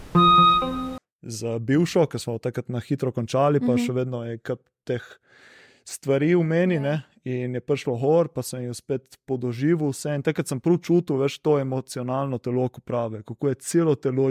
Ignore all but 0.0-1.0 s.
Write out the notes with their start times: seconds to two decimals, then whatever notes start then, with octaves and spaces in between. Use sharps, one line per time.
0.15 F3 D#6
0.38 F3
0.62 C4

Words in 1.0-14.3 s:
z bivšo, ki smo takrat na hitro končali, pa Mhm. še vedno je kar teh stvari v meni. Ja. In je prišlo gor, pa sem jo spet podoživel vse. In takrat sem prav čutil, veš, to emocionalno telo, ko pravi, kako je celo telo